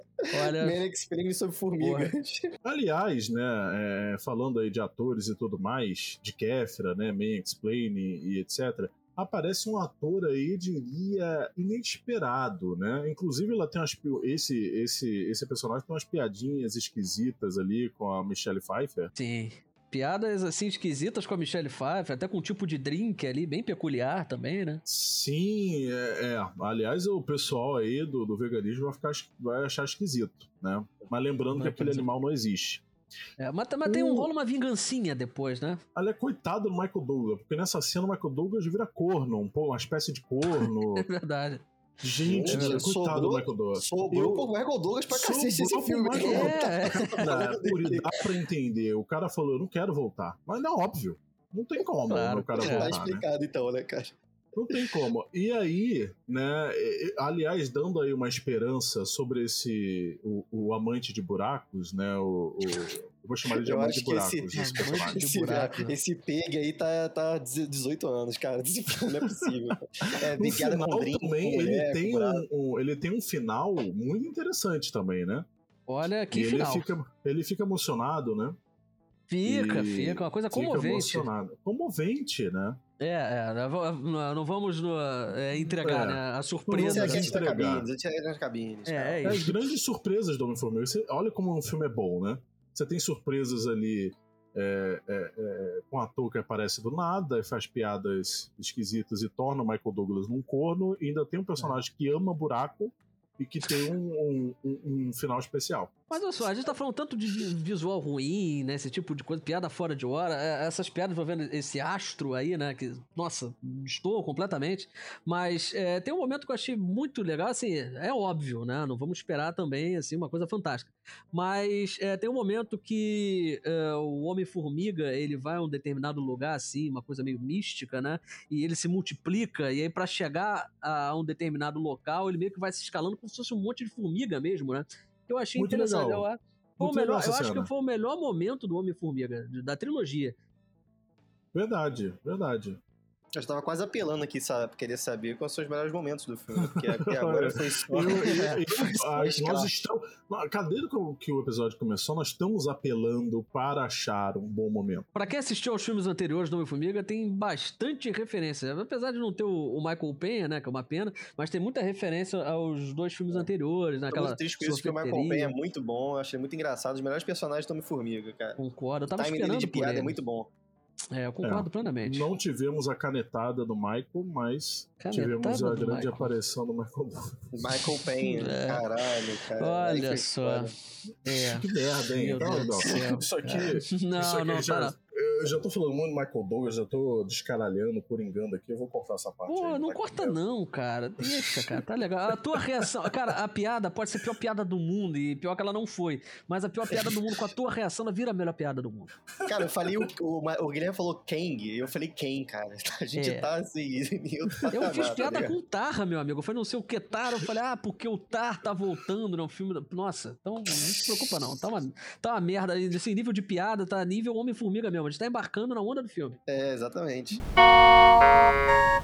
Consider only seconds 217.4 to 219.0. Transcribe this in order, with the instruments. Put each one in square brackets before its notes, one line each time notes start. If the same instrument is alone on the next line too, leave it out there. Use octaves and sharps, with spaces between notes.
[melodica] A#3 [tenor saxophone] F#4
[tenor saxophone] C#3
[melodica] C#5 A#5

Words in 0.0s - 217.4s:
Olha. Man Explaining sobre formigas. Aliás, né, é, falando aí de atores e tudo mais, de Kefra, né, Man Explaining e etc aparece um ator aí, diria, inesperado, né? Inclusive, ela tem umas, esse, esse, esse personagem tem umas piadinhas esquisitas ali com a Michelle Pfeiffer. Sim. Piadas assim esquisitas com a Michelle Pfeiffer, até com um tipo de drink ali, bem peculiar também, né? Sim, é. é. Aliás, o pessoal aí do, do veganismo vai, ficar, vai achar esquisito, né? Mas lembrando que aquele animal não existe. É, mas, mas tem um rolo uma vingancinha depois, né? Olha, coitado do Michael Douglas, porque nessa cena o Michael Douglas vira corno, um, uma espécie de corno. é verdade. Gente, é, coitado sobrou, do Michael Douglas. Sobrou eu, pro Michael Douglas pra cacete esse filme. É. Não, por, dá pra entender. O cara falou, eu não quero voltar. Mas não é óbvio. Não tem como claro, o cara voltar. Tá explicado né? então, né, cara? Não tem como. E aí, né? Aliás, dando aí uma esperança sobre esse. O, o amante de buracos, né? O, o, eu vou chamar ele de eu amante de buracos. Esse, esse, de buracos, né? esse peg aí tá, tá 18 anos, cara. Não é possível. É, no final drink, também, ele, tem um, um, ele tem um final muito interessante também, né? Olha que e final. Ele fica, ele fica emocionado, né? Fica, e fica, uma coisa comovente. Emocionado. Comovente, né? É, é, não vamos no, é, entregar, é. né? A surpresa. Você entregar. Cabines, nas cabines. É, é, As grandes surpresas do Homem-Formiga. Olha como um filme é bom, né? Você tem surpresas ali é, é, é, com um ator que aparece do nada e faz piadas esquisitas e torna o Michael Douglas num corno, e ainda tem um personagem que ama buraco e que tem um, um, um, final especial. Mas olha só, a gente tá falando tanto de visual ruim, né? Esse tipo de coisa, piada fora de hora. É, essas piadas envolvendo esse astro aí, né? Que, nossa, estou completamente. Mas é, tem um momento que eu achei muito legal, assim, é óbvio, né? Não vamos esperar também, assim, uma coisa fantástica. Mas é, tem um momento que é, o Homem-Formiga, ele vai a um determinado lugar, assim, uma coisa meio mística, né? E ele se multiplica, e aí para chegar a um determinado local, ele meio que vai se escalando como se fosse um monte de formiga mesmo, né? Eu achei Muito interessante. Legal. Eu, foi melhor, eu acho que foi o melhor momento do Homem-Formiga, da trilogia. Verdade, verdade. Eu estava quase apelando aqui, sabe, querer saber quais são os melhores momentos do filme, porque até agora foi só. eu, eu, eu, nós estamos. Cadê que o episódio começou? Nós estamos apelando para achar um bom momento. Para quem assistiu aos filmes anteriores do Homem-Formiga, tem bastante referência. Apesar de não ter o, o, Michael Penha, né, que é uma pena, mas tem muita referência aos dois filmes anteriores. Naquela né, muito triste com isso, que o Michael Penha é muito bom, eu achei muito engraçado. Os melhores personagens do Homem-Formiga, cara. Concordo, eu tava o esperando de piada ele. é muito bom. É, eu concordo é, plenamente. Não tivemos a canetada do Michael, mas canetada tivemos a grande Michael. aparição do Michael. Michael Payne, é. caralho, cara. Olha só. É. Que merda, hein? Meu não, não. Isso aqui. Não, isso aqui não, já, para eu já tô falando muito do Michael Douglas, já tô descaralhando, coringando aqui, eu vou cortar essa parte. Pô, aí, não corta não, cara. Deixa, cara, tá legal. A tua reação, cara, a piada pode ser a pior piada do mundo, e pior que ela não foi, mas a pior piada do mundo com a tua reação, ela vira a melhor piada do mundo. Cara, eu falei, o, o, o Guilherme falou Kang, e eu falei quem, cara. A gente é. tá assim, eu, eu fiz piada tá com o Tar, meu amigo. Eu falei, não sei o que Tar, eu falei, ah, porque o Tar tá voltando no filme. Da... Nossa, então não se preocupa não, tá uma, tá uma merda, assim, nível de piada, tá nível Homem-Formiga mesmo, a gente tá embarcando na onda do filme. É, exatamente.